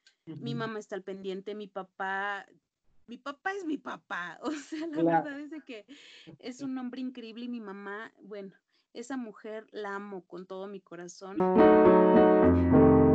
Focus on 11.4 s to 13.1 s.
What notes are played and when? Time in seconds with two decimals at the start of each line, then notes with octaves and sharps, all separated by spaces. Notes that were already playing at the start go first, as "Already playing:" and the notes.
Already playing: F#3
11.55 A3 D#4 F#4
11.85 F#3
12.13 A3 D#4 F#4
12.42 F2
12.71 C3 D#3 A3